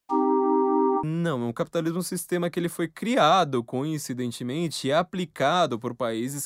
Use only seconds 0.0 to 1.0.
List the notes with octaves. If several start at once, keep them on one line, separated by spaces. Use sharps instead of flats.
C4 D#4 G4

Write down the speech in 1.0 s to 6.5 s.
Não, o capitalismo é um sistema que ele foi criado, coincidentemente, e aplicado por países